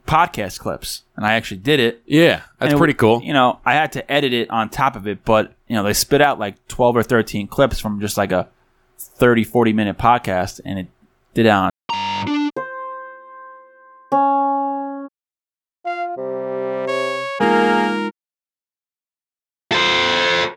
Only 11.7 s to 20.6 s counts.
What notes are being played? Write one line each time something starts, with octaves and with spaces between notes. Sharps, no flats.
G2 A#5
D4
C5
C#4
F4 F5
C3 G3
C#5
G#3 A#3 D#4 F4 G#4 A#4
A4 C5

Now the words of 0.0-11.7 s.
podcast clips, and I actually did it. yeah, that's it- pretty cool. You know, I had to edit it on top of it, but you know, they spit out like 12 or 13 clips from just like a 30, 40 minute podcast and it did it on